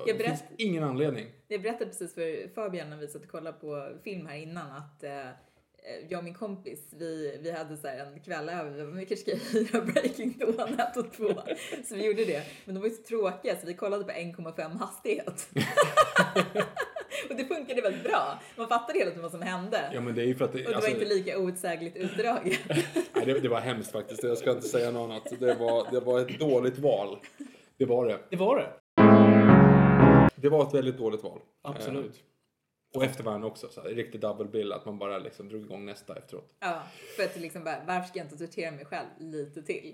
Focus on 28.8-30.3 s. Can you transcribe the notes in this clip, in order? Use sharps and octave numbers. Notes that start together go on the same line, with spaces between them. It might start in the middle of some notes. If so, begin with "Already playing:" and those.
A2 G#3 C4 E4
C#2 C#3 F#3
C#2 C3 E3 G#3 C#4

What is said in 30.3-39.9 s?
Det var ett väldigt dåligt val. Absolut. Och eftervärn också. Så här, riktigt double bill. Att man bara liksom drog igång nästa efteråt. ja, för att liksom bara, varför ska jag inte tortera mig själv lite till?